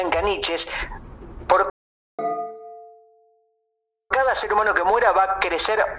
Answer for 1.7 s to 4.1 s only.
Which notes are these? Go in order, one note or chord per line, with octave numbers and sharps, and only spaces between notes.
A4 F5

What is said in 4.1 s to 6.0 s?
cada ser humano que muera va a crecer